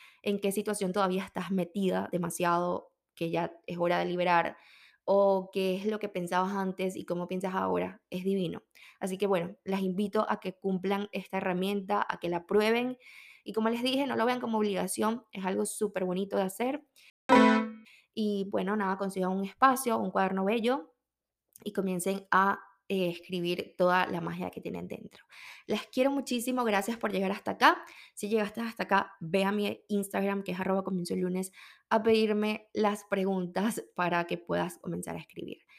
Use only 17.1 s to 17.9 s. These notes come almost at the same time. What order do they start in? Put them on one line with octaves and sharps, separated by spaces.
C4 B4 A3